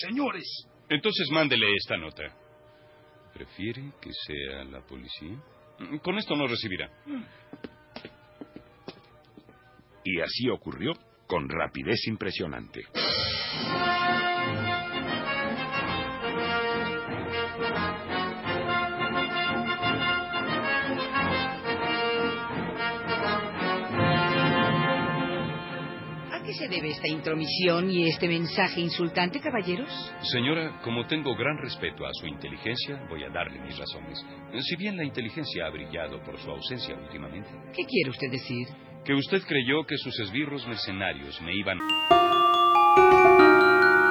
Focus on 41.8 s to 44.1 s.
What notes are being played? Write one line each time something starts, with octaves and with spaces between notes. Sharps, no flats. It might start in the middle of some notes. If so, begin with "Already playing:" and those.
Already playing: D#4
F7
F4 D6
D6
D6
G#5
F#4 D7
F#4
D7
F4
D#4 F6
F6
F#6